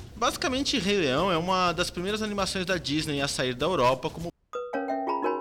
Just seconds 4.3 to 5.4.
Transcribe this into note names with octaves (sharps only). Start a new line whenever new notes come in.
B4 D#6
C#4 A#4 C#5 F5 G#5
C#4 E5 G5
F4 G#4 G#5 A#5 B5
D#4 F#4 A#4 C#5 G#5 B5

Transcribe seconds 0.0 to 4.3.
Basicamente, Rei Leão é uma das primeiras animações da Disney a sair da Europa como